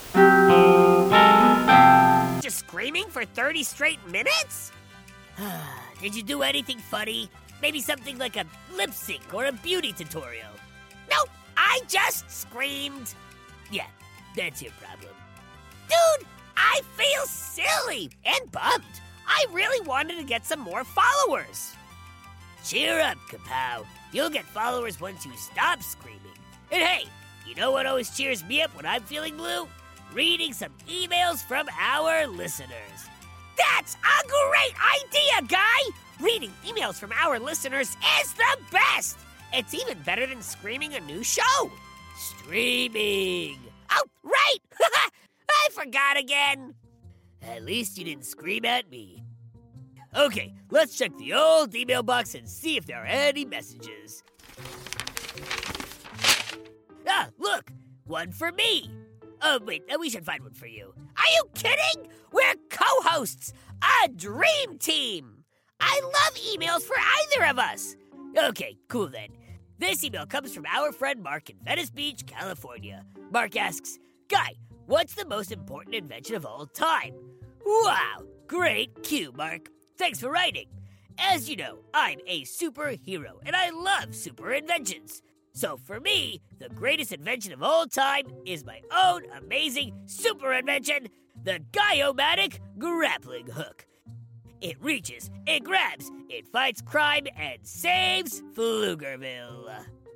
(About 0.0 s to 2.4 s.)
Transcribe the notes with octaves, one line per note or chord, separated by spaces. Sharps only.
F#3 C4 G4
F3
G#3 A4 A#4
B3
C3 F3 C4 A4 G5